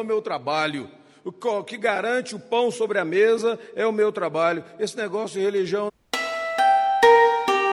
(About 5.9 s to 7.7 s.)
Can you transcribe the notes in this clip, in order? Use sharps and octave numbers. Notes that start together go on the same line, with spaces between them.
E5
G5
A#4
G4